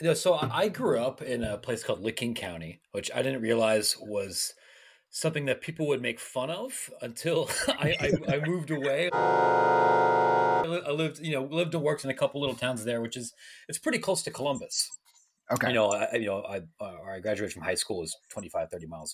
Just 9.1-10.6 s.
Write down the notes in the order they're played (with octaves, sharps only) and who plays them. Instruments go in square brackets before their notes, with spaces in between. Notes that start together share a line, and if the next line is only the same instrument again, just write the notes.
[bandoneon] B2 D3 F3 G#4 A#4 B4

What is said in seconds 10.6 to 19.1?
I lived, you know, lived and worked in a couple little towns there, which is it's pretty close to Columbus. Okay. You know, I, you know, I, I graduated from high school is 25, 30 miles